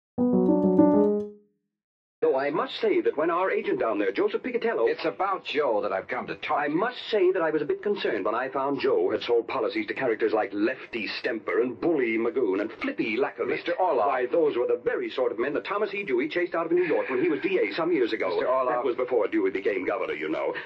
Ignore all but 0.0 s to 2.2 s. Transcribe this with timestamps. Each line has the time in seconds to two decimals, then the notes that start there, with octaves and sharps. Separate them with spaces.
0.18 B3
0.33 F#3
0.48 D4
0.63 F#3
0.78 D4
0.93 G#3